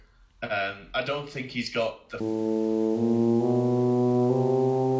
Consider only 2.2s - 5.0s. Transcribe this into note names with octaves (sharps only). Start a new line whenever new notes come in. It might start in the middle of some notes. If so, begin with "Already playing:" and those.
Already playing: A2
A#2
B2
C3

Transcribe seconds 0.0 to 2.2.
Um, I don't think he's got the